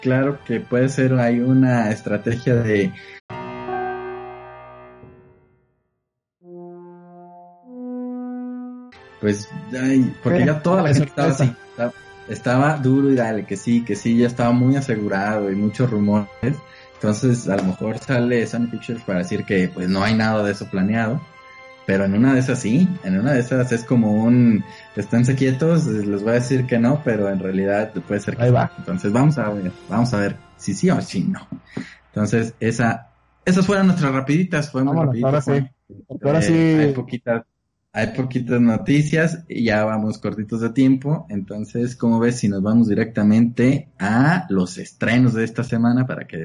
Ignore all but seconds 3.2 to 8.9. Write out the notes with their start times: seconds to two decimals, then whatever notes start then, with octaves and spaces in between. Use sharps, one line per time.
3.30 B1 A#5
3.68 F#4 G5
6.44 F3
7.65 B3